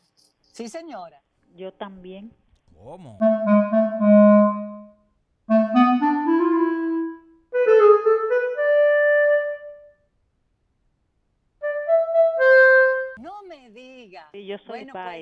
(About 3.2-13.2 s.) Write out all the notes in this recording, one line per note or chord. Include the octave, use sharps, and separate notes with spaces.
A3
G#3
A3
G#3
A3
B3
D4
E4
F4
E4
B4
A4
G#4
A4
B4
D5
D5
E5
E5
C5